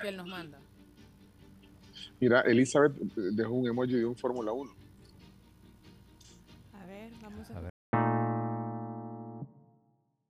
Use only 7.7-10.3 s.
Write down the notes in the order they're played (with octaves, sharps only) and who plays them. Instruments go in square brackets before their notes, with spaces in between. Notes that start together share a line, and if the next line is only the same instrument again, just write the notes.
[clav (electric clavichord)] A#2 A3 D#4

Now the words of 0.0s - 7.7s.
que él nos manda. Mira, Elizabeth dejó un emoji de un Fórmula 1. Vamos a, A ver.